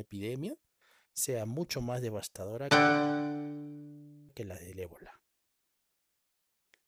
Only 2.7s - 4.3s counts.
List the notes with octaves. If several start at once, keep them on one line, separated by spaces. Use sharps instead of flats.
D3 F#5 G5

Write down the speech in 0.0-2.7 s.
epidemia sea mucho más devastadora